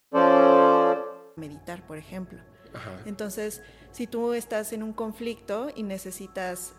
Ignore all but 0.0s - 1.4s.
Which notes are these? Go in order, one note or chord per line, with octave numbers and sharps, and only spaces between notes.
F3 C#4 A4 C5 D5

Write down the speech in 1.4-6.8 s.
meditar, por ejemplo. Ajá. Entonces, si tú estás en un conflicto y necesitas